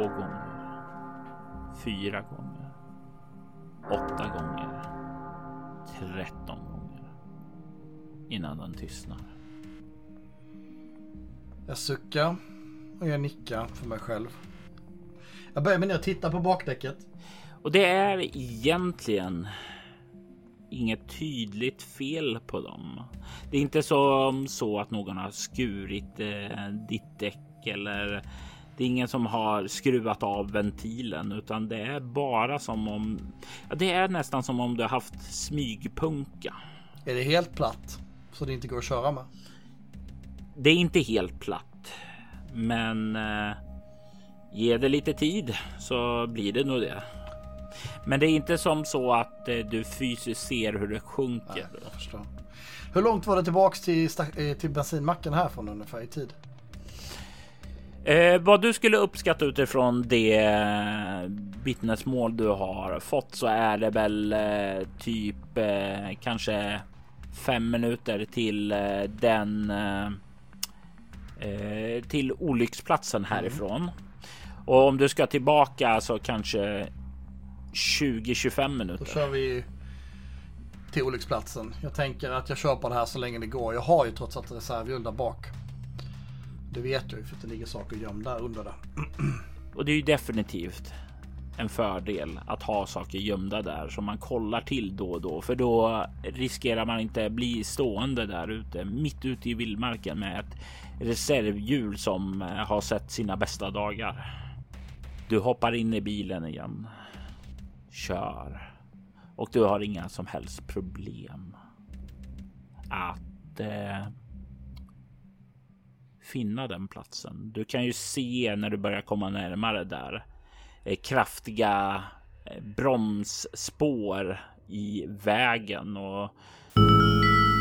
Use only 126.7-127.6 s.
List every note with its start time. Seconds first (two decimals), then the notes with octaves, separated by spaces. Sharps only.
126.76 A1 A2 G#3 E6
126.89 E6
127.00 F6
127.23 B6